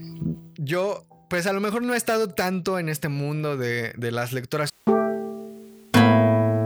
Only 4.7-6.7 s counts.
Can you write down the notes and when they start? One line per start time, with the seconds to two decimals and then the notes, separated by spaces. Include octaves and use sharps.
4.87 A3 G4
5.94 A2 A#3 B3 B5